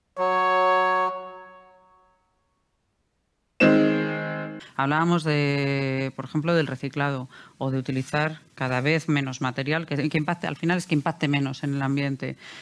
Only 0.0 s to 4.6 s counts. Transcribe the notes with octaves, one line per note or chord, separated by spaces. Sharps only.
F#3 C#5
D#3 G#3 C4 E7